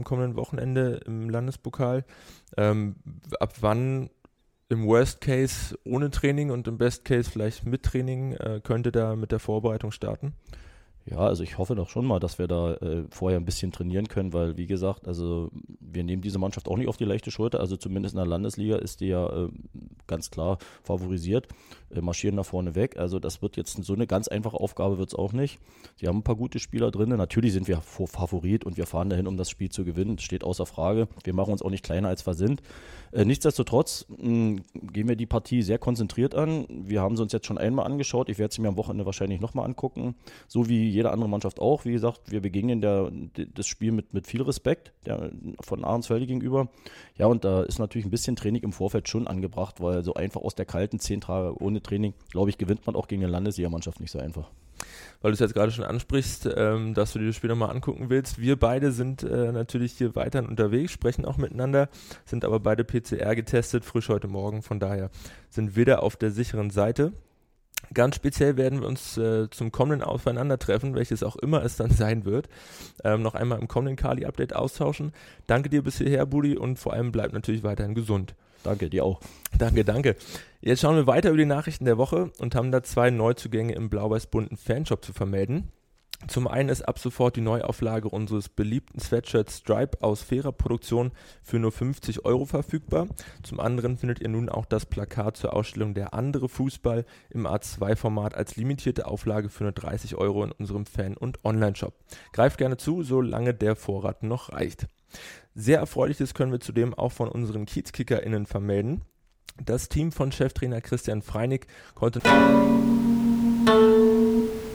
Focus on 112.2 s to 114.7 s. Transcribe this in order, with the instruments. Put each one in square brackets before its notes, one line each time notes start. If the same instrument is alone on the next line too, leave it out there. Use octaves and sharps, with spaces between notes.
[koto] C#3 G3 B4 [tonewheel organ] A#3
[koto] A3